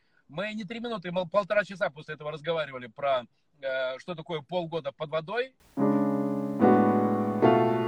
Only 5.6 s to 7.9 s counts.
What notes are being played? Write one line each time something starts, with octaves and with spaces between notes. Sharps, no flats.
C#3 G#3 D4
A2 G#3 B3 D4 F#4
B2 A3 F4 A4 F5